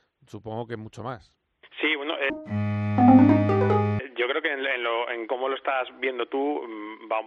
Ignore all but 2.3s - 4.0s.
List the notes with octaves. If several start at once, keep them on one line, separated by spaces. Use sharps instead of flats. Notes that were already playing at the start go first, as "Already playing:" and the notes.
Already playing: D#4
G#2
B3
C4
D4
D#4
G4
B4
G#4